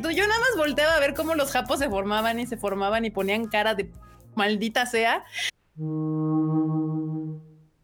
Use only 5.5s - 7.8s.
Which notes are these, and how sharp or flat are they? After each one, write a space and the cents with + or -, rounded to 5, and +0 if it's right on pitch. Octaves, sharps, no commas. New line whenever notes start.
D#3 +5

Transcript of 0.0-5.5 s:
Y tú, yo nada más volteaba a ver cómo los japos se formaban y se formaban y ponían cara de maldita sea